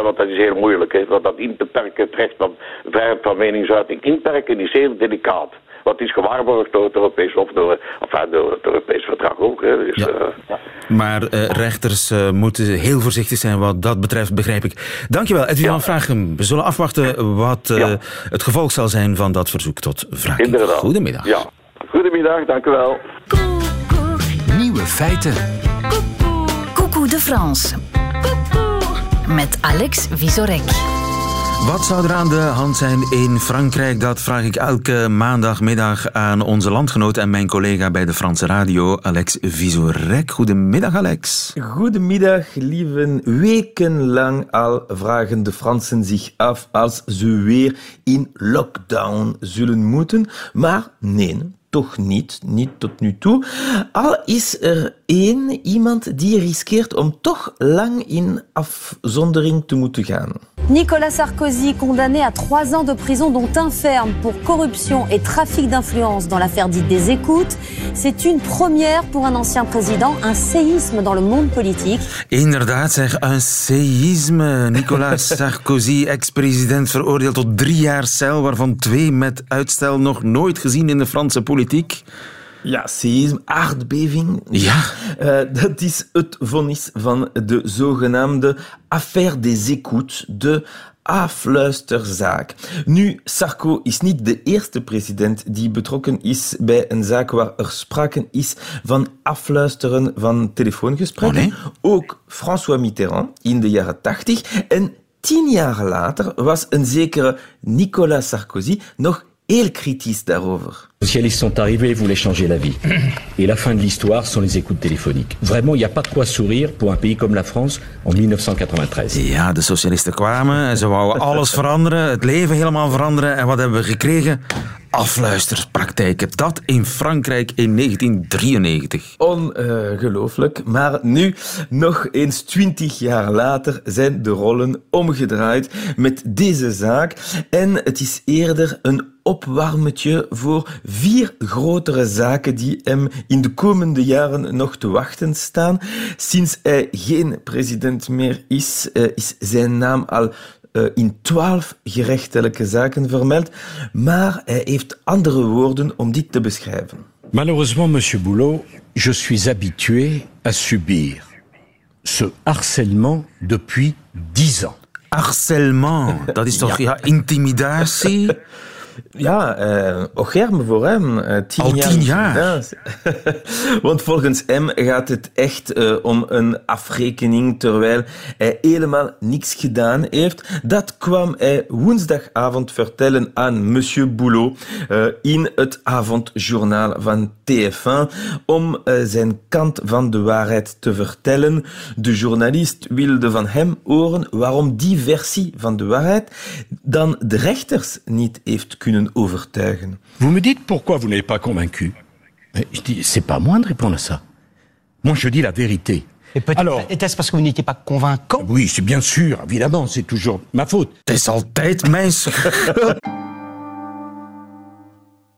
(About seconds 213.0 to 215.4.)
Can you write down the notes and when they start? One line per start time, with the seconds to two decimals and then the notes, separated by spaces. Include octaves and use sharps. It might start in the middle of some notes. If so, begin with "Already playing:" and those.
213.03 G#2 D4 G5 C7